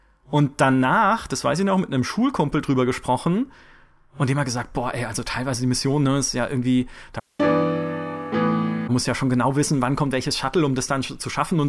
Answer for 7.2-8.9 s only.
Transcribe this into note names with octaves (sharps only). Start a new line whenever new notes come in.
G2 E3 B3 D4 D5
A2 E3 B3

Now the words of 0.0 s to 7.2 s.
Und danach, das weiß ich noch, mit einem Schulkumpel drüber gesprochen, und dem hat gesagt, boah, ey, also teilweise die Mission, ne, ist ja irgendwie, da